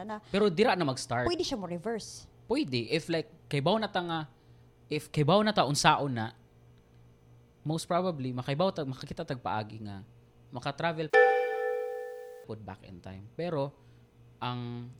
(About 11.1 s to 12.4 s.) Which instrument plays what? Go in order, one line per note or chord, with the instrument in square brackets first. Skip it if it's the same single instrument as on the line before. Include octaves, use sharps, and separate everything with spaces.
[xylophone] A4 B4 G5 A6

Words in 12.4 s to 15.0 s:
pod back in time pero ang